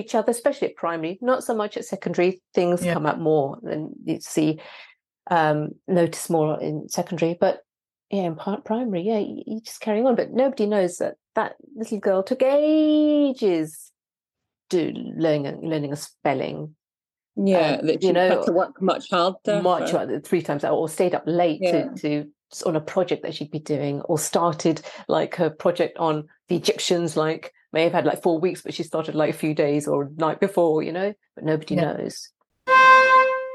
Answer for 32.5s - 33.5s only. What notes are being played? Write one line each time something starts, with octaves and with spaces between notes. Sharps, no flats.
C5